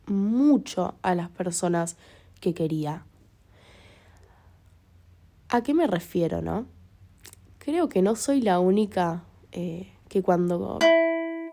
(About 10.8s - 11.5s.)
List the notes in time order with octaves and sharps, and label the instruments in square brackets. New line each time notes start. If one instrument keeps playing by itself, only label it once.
[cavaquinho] E4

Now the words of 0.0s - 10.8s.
mucho a las personas que quería. ¿A qué me refiero, no? Creo que no soy la única eh, que cuando,